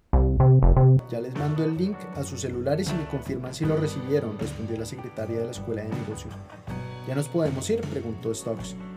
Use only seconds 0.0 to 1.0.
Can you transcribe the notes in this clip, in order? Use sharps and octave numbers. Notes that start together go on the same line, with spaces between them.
C2
C3
F1
C3